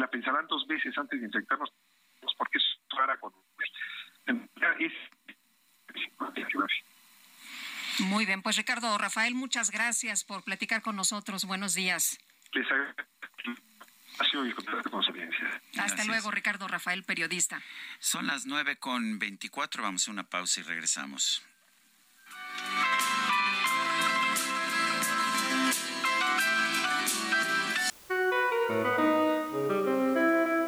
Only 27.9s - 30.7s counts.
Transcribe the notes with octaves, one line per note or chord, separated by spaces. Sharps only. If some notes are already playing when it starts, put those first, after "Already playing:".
F#4
B4
A#4
A2
B3
D#4
C#3
G3
C4
E4
E4